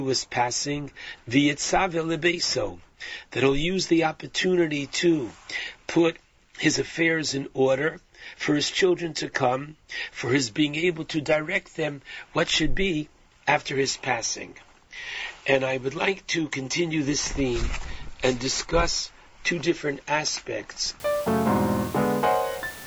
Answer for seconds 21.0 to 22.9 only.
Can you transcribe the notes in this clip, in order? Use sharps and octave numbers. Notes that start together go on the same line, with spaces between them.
D5
F#2 C#3 A3
E2 G#2 B2 G3 C4
D3 G#3 B3
A#4 C5 C#5 D#5 F#5 G#5
A6